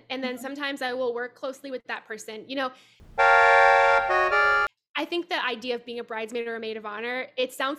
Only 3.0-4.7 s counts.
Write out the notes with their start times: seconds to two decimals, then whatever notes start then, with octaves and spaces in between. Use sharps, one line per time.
3.18 A#4 C#5 F5 G5 A5
4.09 F#4 C#5 D#5
4.31 G#4 D5 F6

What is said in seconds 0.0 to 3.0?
And then mm-hmm. sometimes I will work closely with that person. You know,